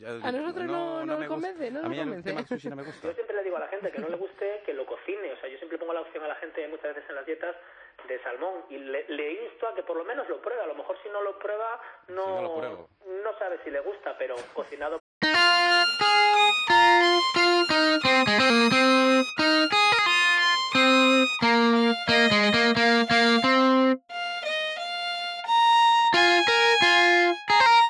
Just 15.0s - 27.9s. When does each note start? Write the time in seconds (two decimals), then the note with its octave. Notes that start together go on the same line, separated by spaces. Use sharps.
15.23 D#4
15.34 F4 F6
15.68 F6
16.01 G#4 F6
16.36 D#6
16.70 F4 A#5
17.03 C6
17.36 F4 F6
17.70 D#4
18.04 C4 D#6
18.27 G#3
18.38 C4 D#6
18.50 A#3
18.72 C4
19.39 D#4 F6
19.72 G#4 D#6
19.92 A#4
19.99 G#4
20.06 F4 D#6
20.40 C6
20.74 C4 D#6
21.42 A#3 A#5
21.75 F5
22.09 A#3 D#5
22.31 G#3
22.43 D#5
22.54 A#3
22.76 A#3 F5
23.10 A#3 F5
23.44 C4
24.12 F5
24.45 D#5
24.79 F5
25.46 A#5
26.14 F4 G#5
26.48 A#4
26.82 F4
27.49 G#4 A#5
27.60 C5
27.66 A#4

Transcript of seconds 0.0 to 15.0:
a nosotros no, no, nos convence, no A mí el tema sushi no me gusta. Yo siempre le digo a la gente que no le guste que lo cocine. O sea, yo siempre pongo la opción a la gente muchas veces en las dietas de salmón y le, le, insto a que por lo menos lo pruebe. A lo mejor si no lo prueba no, no, sabe si le gusta, pero cocinado